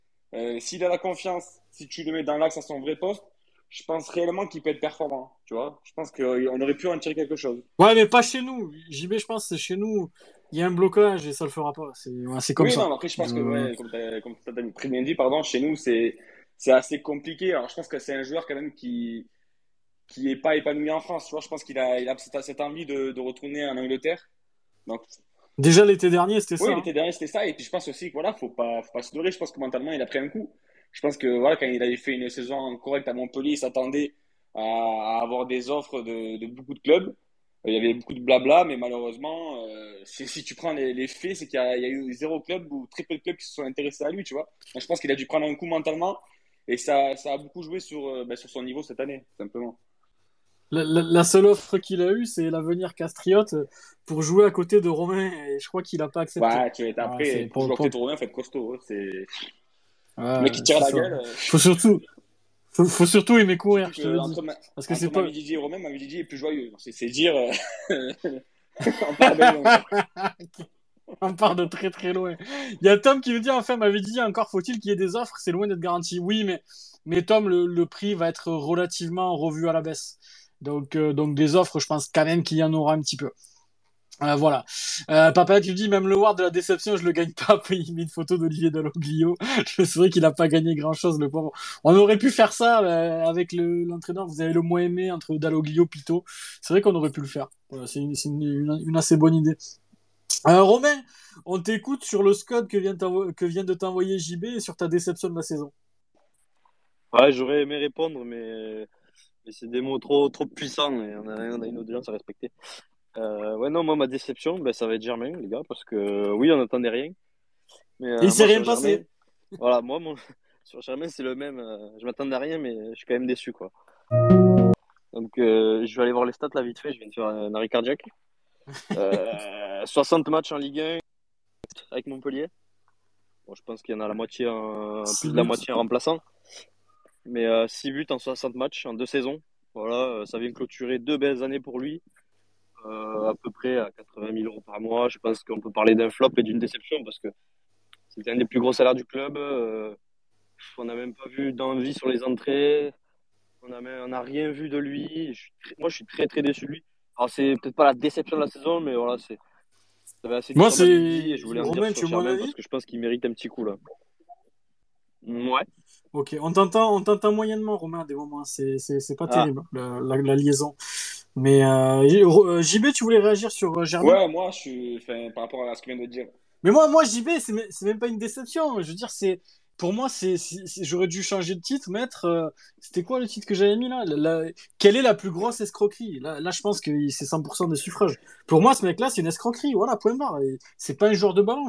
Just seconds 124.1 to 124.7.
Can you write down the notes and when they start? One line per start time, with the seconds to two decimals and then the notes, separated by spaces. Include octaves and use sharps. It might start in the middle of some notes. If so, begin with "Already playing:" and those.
Already playing: A#2 D#5
124.30 F#3
124.58 A#3